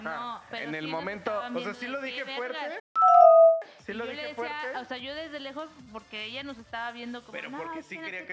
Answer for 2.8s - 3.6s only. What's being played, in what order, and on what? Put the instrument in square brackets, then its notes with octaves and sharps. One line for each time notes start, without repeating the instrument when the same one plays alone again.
[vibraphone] E6
F#5
F5
D#6
E5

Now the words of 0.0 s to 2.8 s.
No, pero En el sí momento- o sea, sí lo dije fuerte,